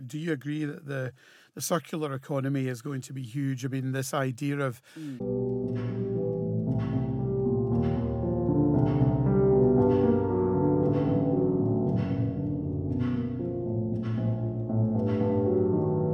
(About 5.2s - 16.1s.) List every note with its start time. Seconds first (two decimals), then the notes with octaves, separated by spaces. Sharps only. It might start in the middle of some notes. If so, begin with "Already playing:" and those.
Already playing: B1 G3 B3
5.38 B2
5.63 A#1
5.90 G3
6.15 E3
6.42 A2
6.67 C2
6.93 C2
7.19 G3
7.45 A#2
7.71 D#2
7.96 D#2
8.23 F3
8.48 D3
8.74 C2
9.00 C2
9.26 G3
9.52 B2
9.78 G2
10.03 A#3
10.30 F#3
10.55 D3
10.81 A1
11.07 A1
11.33 F#3
11.59 A2
11.84 F#1
12.11 F#1
12.36 D3
12.62 F#2
12.88 B1
13.13 A#3
13.39 F3
13.66 A2
13.91 A#1
14.17 A#1
14.43 F3
14.69 A2
14.95 G2
15.21 G2
15.46 F#3
15.73 D#3